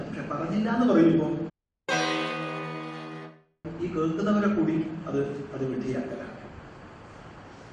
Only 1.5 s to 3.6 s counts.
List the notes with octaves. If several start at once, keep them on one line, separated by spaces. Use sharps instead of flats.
D#2 B3 C5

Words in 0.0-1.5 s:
പക്ഷെ പറഞ്ഞില്ല എന്ന് പറയുമ്പോൾ